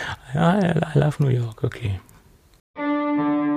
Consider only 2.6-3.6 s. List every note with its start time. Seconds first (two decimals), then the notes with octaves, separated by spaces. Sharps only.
2.76 D4
3.16 D3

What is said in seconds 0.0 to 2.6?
Ja, I love New York, okay.